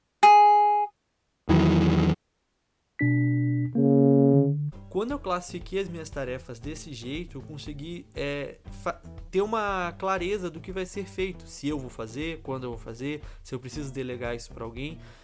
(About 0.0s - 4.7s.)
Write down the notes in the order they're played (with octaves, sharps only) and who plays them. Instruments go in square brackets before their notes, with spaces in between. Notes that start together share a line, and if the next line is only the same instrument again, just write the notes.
[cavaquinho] G#4
[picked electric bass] E2 D#3 E3 F#3
[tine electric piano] B2 D4 B6
[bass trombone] C#3 [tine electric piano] A#3
[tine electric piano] D3